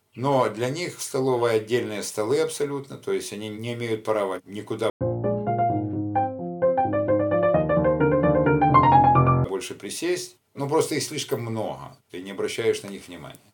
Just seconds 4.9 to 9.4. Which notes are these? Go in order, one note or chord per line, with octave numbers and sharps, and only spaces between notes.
A#1 C5
G#3 D5
A#2 F5
F5
G#2
G#2
C4 G5
F3
C4 C5
G5
G#2
D5
G#2 C5
D5
F3 D5
D5
D#2 D#5
D5
D#2
C5
D3 A#4
C5
D#2 D5
C5
D3 A#4
G5
F1
C6
A#5
F1 G#5
G#5
F1 D6
D6